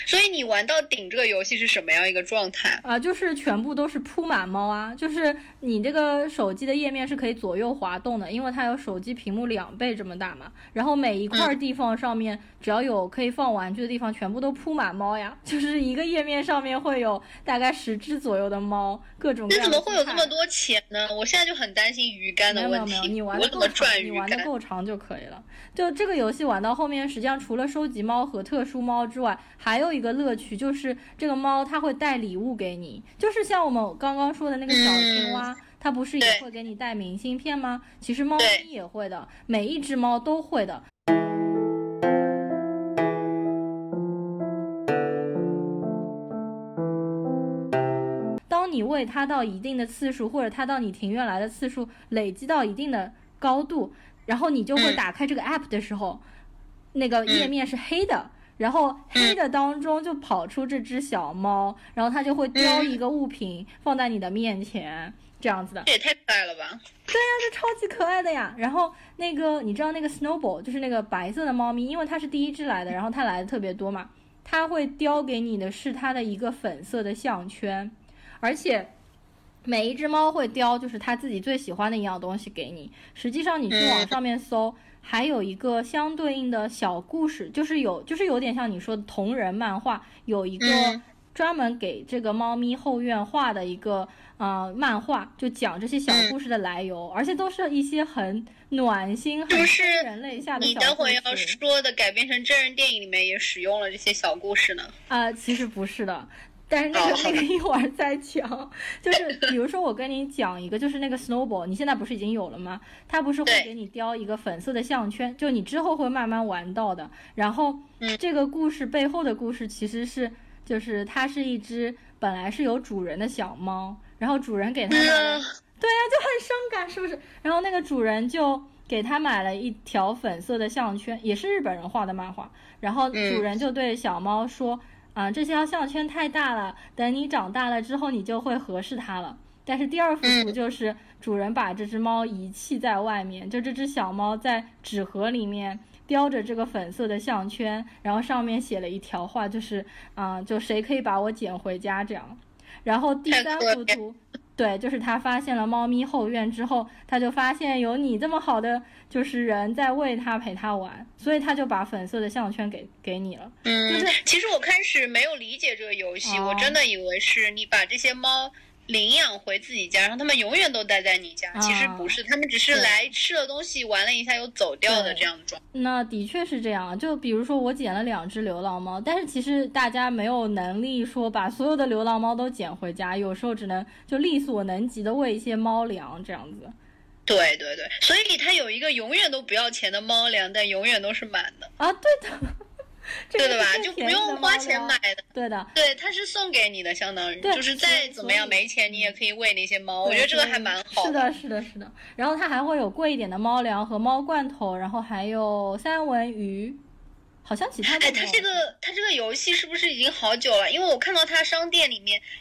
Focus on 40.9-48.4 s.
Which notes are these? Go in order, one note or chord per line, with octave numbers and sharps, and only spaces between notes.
E3 G#3
A4
F3 C4
E4
E3 G#4
E4
F3
E4
D3 B3
F3
A3
A3
E3
C4
C3 E4
A3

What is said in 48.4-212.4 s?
当你喂它到一定的次数，或者它到你庭院来的次数累积到一定的高度，然后你就会打开这个 app 的时候，那个页面是黑的，然后黑的当中就跑出这只小猫，然后它就会叼一个物品放在你的面前。这样子的，这也太可爱了吧！对呀，这超级可爱的呀。然后那个，你知道那个 Snowball，就是那个白色的猫咪，因为它是第一只来的，然后它来的特别多嘛，它会叼给你的是它的一个粉色的项圈，而且每一只猫会叼就是它自己最喜欢的一样东西给你。实际上你去网上面搜，还有一个相对应的小故事，就是有就是有点像你说的同人漫画，有一个。专门给这个猫咪后院画的一个呃漫画，就讲这些小故事的来由，而且都是一些很暖心、很就是人类下的你小故事。你待会要。说的改编成真人电影里面也使用了这些小故事呢。啊、其实不是的，但是那个、哦那个一会儿再讲。就是比如说我跟你讲一个，就是那个 snowball，你现在不是已经有了吗？它不是会给你雕一个粉色的项圈，就你之后会慢慢玩到的。然后嗯这个故事背后的故事其实是，就是它是一只本来是有主人的小猫，然后主人给它买了嗯，对呀、就很伤感，是不是？然后那个主人就给他买了一条粉色的项圈，也是日本人画的漫画。然后嗯主人就对小猫说：“啊、这条项圈太大了，等你长大了之后，你就会合适它了。”但是第二幅图嗯就是主人把这只猫遗弃在外面，就这只小猫在纸盒里面叼着这个粉色的项圈，然后上面写了一条话，就是啊、就谁可以把我捡回家这样。然后第三幅图，对，就是他发现了猫咪后院之后，他就发现有你这么好的就是人在喂它陪它玩，所以他就把粉色的项圈给给你了。嗯就是，其实我开始没有理解这个游戏，哦我真的以为是你把这些猫领养回自己家，让他们永远都待在你家。啊其实不是，他们只是来吃了东西，玩了一下又走掉的这样的状态。那的确是这样，就比如说我捡了两只流浪猫，但是其实大家没有能力说把所有的流浪猫都捡回家，有时候只能就力所能及的喂一些猫粮这样子。对对对，所以它有一个永远都不要钱的猫粮，但永远都是满的，啊，对的，这个对的吧？就不用花钱买的。对的，对，它是送给你的，相当于就是再怎么样没钱，你也可以喂那些猫。我觉得这个还蛮好是的，是的，是的。然后它还会有贵一点的猫粮和猫罐头，然后还有三文鱼，好像其他的哎，它这个它这个游戏是不是已经好久了？因为我看到它商店里面